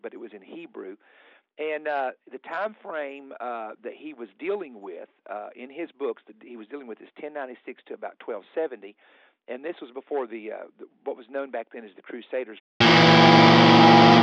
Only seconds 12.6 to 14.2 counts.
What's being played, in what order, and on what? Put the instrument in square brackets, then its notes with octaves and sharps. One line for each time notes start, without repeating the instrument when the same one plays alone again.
[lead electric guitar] A#2 E3